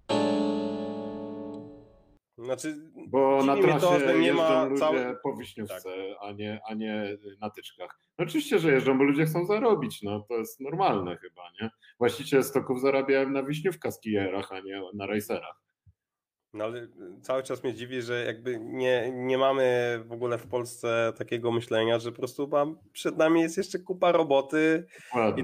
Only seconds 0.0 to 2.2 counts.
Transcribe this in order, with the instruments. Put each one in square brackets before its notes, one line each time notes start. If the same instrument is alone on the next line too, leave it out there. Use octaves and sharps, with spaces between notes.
[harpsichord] A2 F#3 G#3 D4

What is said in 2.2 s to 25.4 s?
znaczy, bo na trasie to, nie ma ludzie cały... po wiśniówce, tak. a, nie, a nie na tyczkach. No oczywiście, że jeżdżą, bo ludzie chcą zarobić, no to jest normalne chyba, nie? Właściciele stoków zarabiają na wiśniówkach skierach, a nie na racerach. No ale cały czas mnie dziwi, że jakby nie, nie mamy w ogóle w Polsce takiego myślenia, że po prostu mam, przed nami jest jeszcze kupa roboty Ładnie.